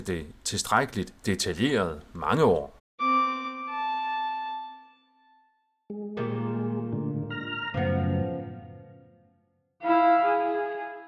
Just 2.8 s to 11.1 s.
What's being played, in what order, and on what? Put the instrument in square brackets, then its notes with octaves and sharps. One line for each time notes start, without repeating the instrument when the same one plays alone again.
[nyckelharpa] C4 D6
A5
[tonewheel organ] G#3
[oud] A#2 D#3 G3
[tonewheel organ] A2 D3
A#5 F6
[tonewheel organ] F#2 A2 C#3 [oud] F3 B3
[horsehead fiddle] E4 F5
G#4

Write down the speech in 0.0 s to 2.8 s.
det tilstrækkeligt detaljeret mange år